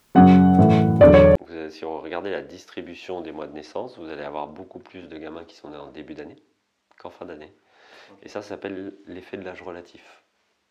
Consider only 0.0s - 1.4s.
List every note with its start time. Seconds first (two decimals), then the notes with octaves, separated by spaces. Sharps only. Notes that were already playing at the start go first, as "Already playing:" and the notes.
0.15 F#2 C#3 F#3 F#5
0.59 A2 E3
1.00 E2 D3 F#3 D5
1.14 C#5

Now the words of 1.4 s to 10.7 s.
si on regardait la distribution des mois de naissance, vous allez avoir beaucoup plus de gamins qui sont nés en début d'année qu'en fin d'année. Et ça, ça s'appelle l'effet de l'âge relatif.